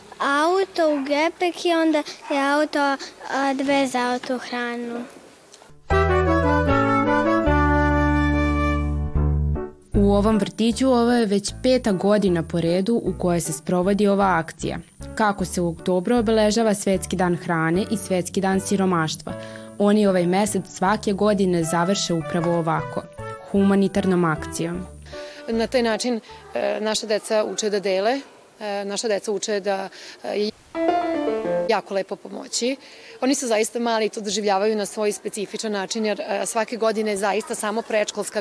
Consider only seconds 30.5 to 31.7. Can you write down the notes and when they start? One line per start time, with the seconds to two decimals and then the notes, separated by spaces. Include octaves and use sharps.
30.75 E4
30.88 F4
31.01 E4
31.14 D4
31.27 A3
31.45 F3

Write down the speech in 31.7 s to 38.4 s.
jako lepo pomoći. Oni su zaista mali i to doživljavaju na svoj specifičan način, jer svake godine zaista samo prečkolska